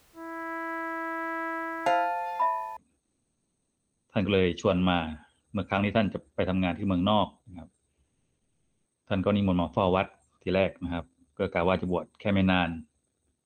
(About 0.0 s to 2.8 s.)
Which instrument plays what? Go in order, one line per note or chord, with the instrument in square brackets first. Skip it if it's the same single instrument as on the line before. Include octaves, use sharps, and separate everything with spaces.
[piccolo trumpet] E4
[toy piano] C5 [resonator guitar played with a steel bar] F5 [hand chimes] A5
[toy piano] E5 B5